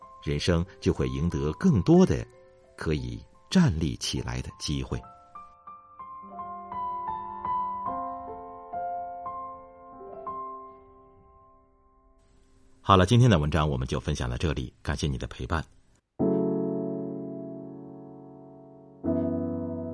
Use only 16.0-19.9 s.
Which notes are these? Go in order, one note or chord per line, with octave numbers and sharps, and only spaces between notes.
C#3 F#3 A3 E4
F#2 E3 B3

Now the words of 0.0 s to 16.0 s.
人生就会赢得更多的可以站立起来的机会。好了，今天的文章我们就分享到这里，感谢你的陪伴，